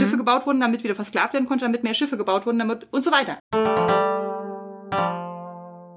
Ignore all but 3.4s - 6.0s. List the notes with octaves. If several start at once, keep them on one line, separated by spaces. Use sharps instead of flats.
A3
G3
F3
G3
G3
F3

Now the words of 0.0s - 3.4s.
Schiffe gebaut wurden, damit wieder versklavt werden konnte, damit mehr Schiffe gebaut wurden, damit und so weiter.